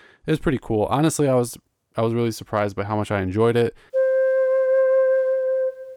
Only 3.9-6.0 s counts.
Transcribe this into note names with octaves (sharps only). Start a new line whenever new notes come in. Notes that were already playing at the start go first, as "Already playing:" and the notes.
C5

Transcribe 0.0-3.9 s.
It was pretty cool. Honestly, I was I was really surprised by how much I enjoyed it.